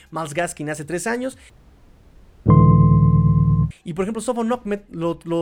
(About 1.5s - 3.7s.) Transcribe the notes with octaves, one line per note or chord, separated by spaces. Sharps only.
C#2 A2 D3 E3 C6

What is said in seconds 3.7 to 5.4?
Y por ejemplo, Sofon Knockmet lo,